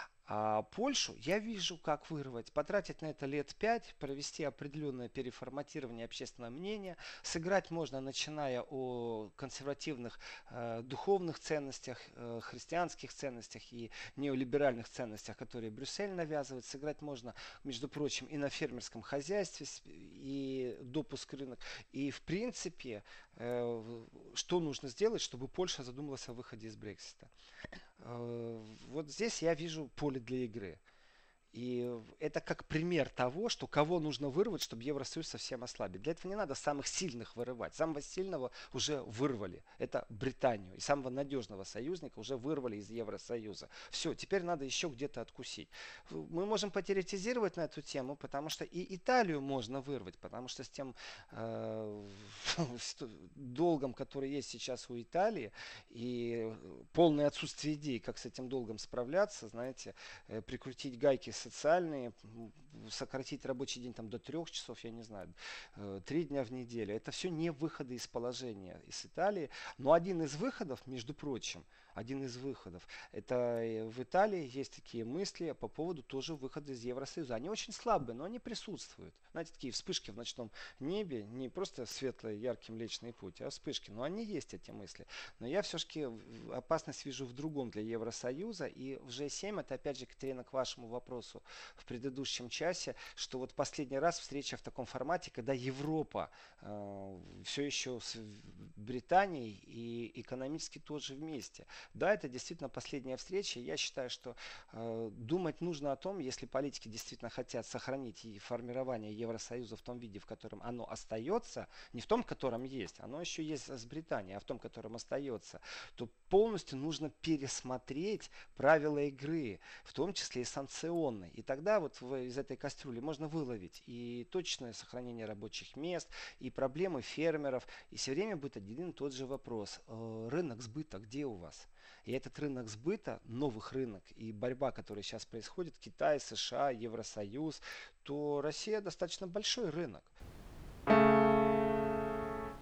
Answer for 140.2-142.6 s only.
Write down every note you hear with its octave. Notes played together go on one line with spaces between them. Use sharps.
C#3 A3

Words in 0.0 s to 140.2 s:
А Польшу я вижу, как вырвать. Потратить на это лет пять, провести определенное переформатирование общественного мнения. Сыграть можно, начиная о консервативных э, духовных ценностях, э, христианских ценностях и неолиберальных ценностях, которые Брюссель навязывает. Сыграть можно, между прочим, и на фермерском хозяйстве, и допуск рынок. И в принципе, э, что нужно сделать, чтобы Польша задумалась о выходе из Брексита? Э, вот здесь я вижу поле для игры. И это как пример того, что кого нужно вырвать, чтобы Евросоюз совсем ослабить. Для этого не надо самых сильных вырывать. Самого сильного уже вырвали. Это Британию. И самого надежного союзника уже вырвали из Евросоюза. Все, теперь надо еще где-то откусить. Мы можем потеретизировать на эту тему, потому что и Италию можно вырвать, потому что с тем э, долгом, который есть сейчас у Италии, и полное отсутствие идей, как с этим долгом справляться, знаете, э, прикрутить гайки с социальные, сократить рабочий день там до трех часов, я не знаю, э, три дня в неделю. Это все не выходы из положения из Италии. Но один из выходов, между прочим, один из выходов, это в Италии есть такие мысли по поводу тоже выхода из Евросоюза. Они очень слабые, но они присутствуют. Знаете, такие вспышки в ночном небе, не просто светлый, яркий Млечный Путь, а вспышки. Но они есть, эти мысли. Но я все-таки опасность вижу в другом для Евросоюза. И в G7, это опять же, Катерина, к вашему вопросу, вопросу в предыдущем часе, что вот последний раз встреча в таком формате, когда Европа э, все еще с Британией и экономически тоже вместе. Да, это действительно последняя встреча. Я считаю, что э, думать нужно о том, если политики действительно хотят сохранить и формирование Евросоюза в том виде, в котором оно остается, не в том, в котором есть, оно еще есть с Британией, а в том, в котором остается, то полностью нужно пересмотреть правила игры, в том числе и санкционные зоны. И тогда вот из этой кастрюли можно выловить и точное сохранение рабочих мест, и проблемы фермеров. И все время будет один и тот же вопрос. Э, рынок сбыта где у вас? И этот рынок сбыта, новых рынок и борьба, которая сейчас происходит, Китай, США, Евросоюз, то Россия достаточно большой рынок